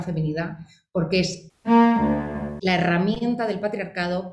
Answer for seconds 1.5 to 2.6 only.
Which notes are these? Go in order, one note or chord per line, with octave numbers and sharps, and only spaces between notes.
A#3
D2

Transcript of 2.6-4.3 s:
la herramienta del patriarcado